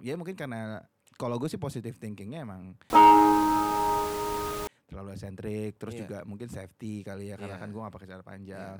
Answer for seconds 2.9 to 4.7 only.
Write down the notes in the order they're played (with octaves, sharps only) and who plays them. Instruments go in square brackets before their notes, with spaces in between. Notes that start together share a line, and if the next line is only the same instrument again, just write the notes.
[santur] G#3 D#4 G#5 E6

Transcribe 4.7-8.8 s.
terlalu esentrik. Terus Iya. juga mungkin safety kali ya. Karena Iya. kan gue gak pakai celana panjang.